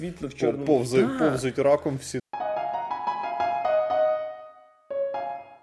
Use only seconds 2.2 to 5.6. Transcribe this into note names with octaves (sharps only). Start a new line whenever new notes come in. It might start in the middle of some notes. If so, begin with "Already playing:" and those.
G#5
D#5 F#5
F5 G#5
F#5 A#5
G#5 B5
G#5 B5
F5 G#5
F5 G#5
D#5 F#5
D#5 F#5
C#5
F5 G#5